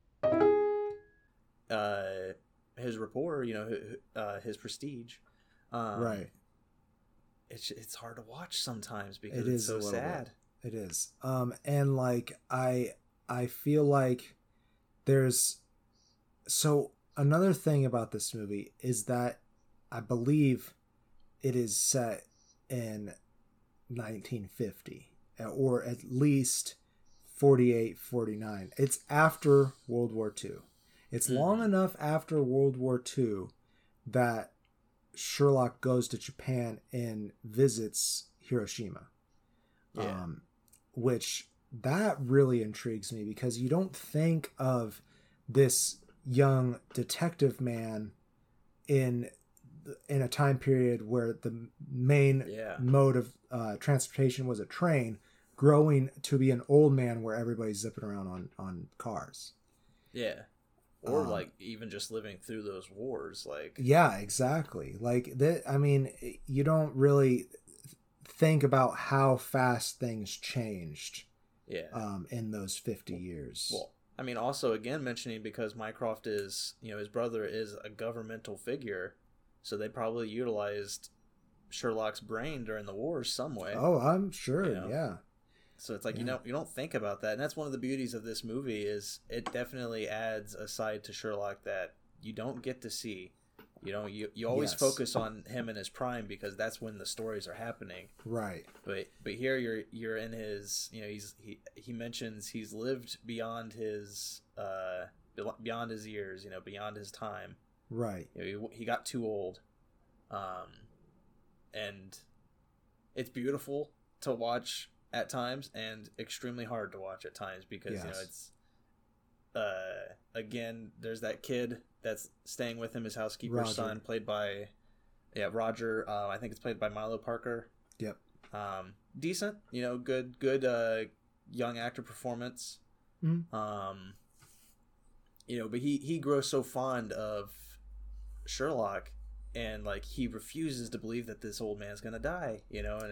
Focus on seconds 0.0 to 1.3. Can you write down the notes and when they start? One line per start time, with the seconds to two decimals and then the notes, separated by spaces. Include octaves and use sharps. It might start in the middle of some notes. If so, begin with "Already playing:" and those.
0.23 D#5
0.32 E4
0.40 G#4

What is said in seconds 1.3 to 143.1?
uh, his rapport. You know, uh, his prestige. Um, right it's it's hard to watch sometimes because It it's is so little bit. sad. It is. Um and like I I feel like there's so another thing about this movie is that I believe it is set in 1950 uh, or at least 48 49. It's after World War II. It's long Mhm. enough after World War II that Sherlock goes to Japan and visits Hiroshima Yeah. um, which that really intrigues me because you don't think of this young detective man in in a time period where the main Yeah. mode of uh, transportation was a train growing to be an old man where everybody's zipping around on on cars Yeah. Or Um, like even just living through those wars, like yeah exactly like that i mean you don't really think about how fast things changed yeah. um, in those 50 years. well, I mean, also again mentioning because Mycroft is, you know, his brother is a governmental figure, so they probably utilized Sherlock's brain during the wars some way. oh, I'm sure. you know, Yeah. So it's like you know you don't think about that, and that's one of the beauties of this movie is it definitely adds a side to Sherlock that you don't get to see. You know, you you always Yes. focus on him in his prime because that's when the stories are happening. Right. But but here you're you're in his you know he's he he mentions he's lived beyond his uh beyond his years you know beyond his time Right. you know, he, he got too old um and it's beautiful to watch at times and extremely hard to watch at times because yes. you know it's uh again there's that kid that's staying with him his housekeeper's Roger. son played by yeah Roger uh, I think it's played by Milo Parker yep um decent you know good good uh young actor performance mm-hmm. um you know but he he grows so fond of Sherlock and like he refuses to believe that this old man's gonna die you know and